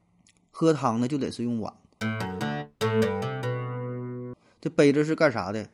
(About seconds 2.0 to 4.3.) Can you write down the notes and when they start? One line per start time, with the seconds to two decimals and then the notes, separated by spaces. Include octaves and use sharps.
2.01 A2
2.20 F#2
2.41 D2 D3
2.81 A2 A3
3.02 G2 G3
3.22 C3
3.43 B2